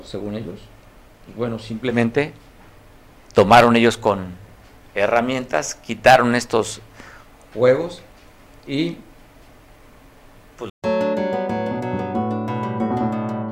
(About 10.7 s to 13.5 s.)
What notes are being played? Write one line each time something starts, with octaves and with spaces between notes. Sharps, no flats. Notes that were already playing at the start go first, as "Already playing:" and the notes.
F#3 A3
D4
F#3 G3
B3
A2 F#3
B2 D4
F#3
G2
B3
A2 F#4
D4
B2
G3
A2 F#4
B2
A2 D4
B2
G3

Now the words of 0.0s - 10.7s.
según ellos, bueno, simplemente tomaron ellos con herramientas, quitaron estos juegos y pues